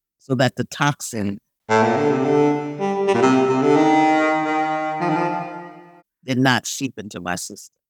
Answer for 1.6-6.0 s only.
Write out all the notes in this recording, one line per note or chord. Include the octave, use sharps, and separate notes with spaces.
A2
A#2
D3
C3
D3
G3
G3
A#2
C3
C3
D3
D#3
D#3
F3
D#3
F3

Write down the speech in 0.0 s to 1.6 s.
so that the toxin